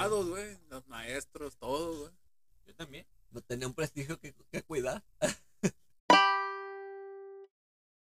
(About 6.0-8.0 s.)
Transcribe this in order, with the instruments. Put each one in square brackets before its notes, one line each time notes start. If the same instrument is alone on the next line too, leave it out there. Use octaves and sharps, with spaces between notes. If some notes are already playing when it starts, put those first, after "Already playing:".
[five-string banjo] G4 B5